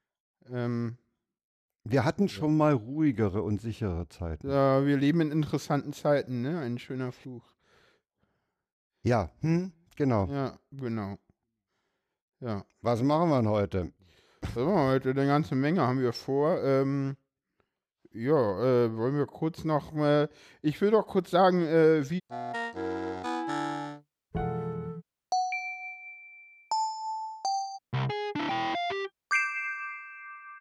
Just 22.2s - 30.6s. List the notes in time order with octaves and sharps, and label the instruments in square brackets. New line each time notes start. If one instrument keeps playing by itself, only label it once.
[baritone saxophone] B2 [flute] F5
[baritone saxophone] A#3 [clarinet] A#5
[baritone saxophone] F#2 [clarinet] E4 [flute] A#4
[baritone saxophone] B3 [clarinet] E4 [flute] G#5
[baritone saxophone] D3
[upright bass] F2 B2 [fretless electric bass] E3 F3 [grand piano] G#3 F4 F#5 [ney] A4
[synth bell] F#5
D7
A5
G5
[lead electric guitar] C2
G#4
D4 E4
E4 G5
F5
G4
[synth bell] D6 G6 C7 D7 E7